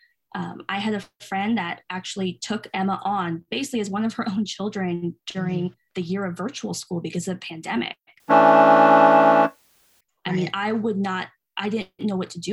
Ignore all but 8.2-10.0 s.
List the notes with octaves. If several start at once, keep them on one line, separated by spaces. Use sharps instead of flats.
E3 A3 C#4 D4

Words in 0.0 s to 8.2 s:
Um, I had a friend that actually took Emma on basically as one of her own children during the year of virtual school because of the pandemic.